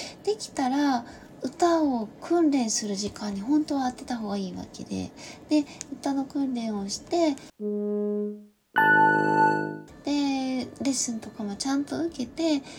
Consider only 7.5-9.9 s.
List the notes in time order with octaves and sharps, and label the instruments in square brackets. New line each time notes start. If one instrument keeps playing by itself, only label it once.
[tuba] G#3
[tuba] G#1 [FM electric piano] A5 F#6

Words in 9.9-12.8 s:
でレッスンとかもちゃんと受けて